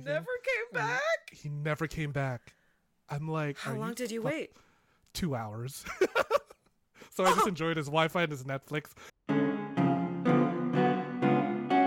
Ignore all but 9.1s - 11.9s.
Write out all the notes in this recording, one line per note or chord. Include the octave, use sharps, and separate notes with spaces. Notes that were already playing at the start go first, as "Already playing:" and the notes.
D3 G#3 C#4
F2 C#3 F3
D3 F3 B3
D3 F#3 B3 F#4
C#3 G#3 B3 D4 F4
C#4 F#4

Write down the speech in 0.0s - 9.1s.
Never came back. He never came back. I'm like, How "Are long did you fuck- wait? Two hours. so I just enjoyed his Wi Fi and his Netflix.